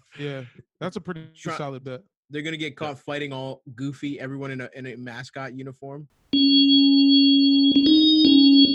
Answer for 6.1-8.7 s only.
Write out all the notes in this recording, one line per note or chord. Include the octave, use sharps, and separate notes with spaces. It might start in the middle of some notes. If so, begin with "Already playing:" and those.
C#4
C#4
D#4
C#4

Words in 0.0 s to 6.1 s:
Yeah, that's a pretty Try- solid bet. They're gonna get caught fighting all goofy, everyone in a in a mascot uniform.